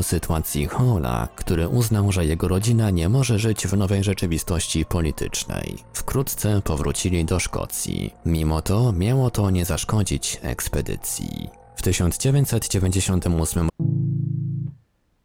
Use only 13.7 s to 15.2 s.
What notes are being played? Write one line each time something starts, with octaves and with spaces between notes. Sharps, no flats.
A2 C#3 E3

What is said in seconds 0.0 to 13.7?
sytuacji Halla, który uznał, że jego rodzina nie może żyć w nowej rzeczywistości politycznej. Wkrótce powrócili do Szkocji. Mimo to miało to nie zaszkodzić ekspedycji. W 1998